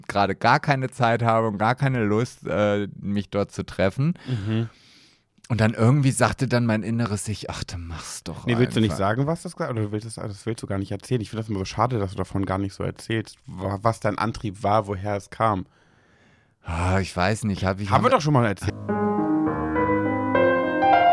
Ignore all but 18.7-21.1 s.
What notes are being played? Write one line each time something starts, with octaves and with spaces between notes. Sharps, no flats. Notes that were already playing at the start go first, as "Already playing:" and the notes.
Already playing: G#1
G#3
D#3
D#2
G#2 B4
C4
F3 C5
D#4
G5
F5